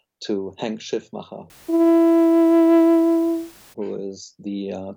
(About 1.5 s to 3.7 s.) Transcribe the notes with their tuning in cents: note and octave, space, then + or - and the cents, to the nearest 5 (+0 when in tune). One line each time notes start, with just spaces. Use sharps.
E4 +10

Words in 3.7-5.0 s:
who is the uh,